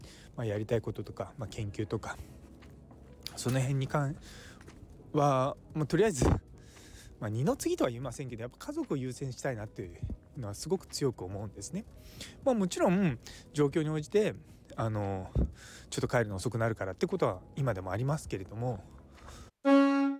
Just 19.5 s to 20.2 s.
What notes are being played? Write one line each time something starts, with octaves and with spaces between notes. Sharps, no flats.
C#4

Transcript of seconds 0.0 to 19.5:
まあ、やりたいこととか、まあ、研究とかその辺に関はもうとりあえず、まあ、二の次とは言いませんけどやっぱ家族を優先したいなっていうのはすごく強く思うんですね。まあ、もちろん状況に応じてあのちょっと帰るの遅くなるからってことは今でもありますけれども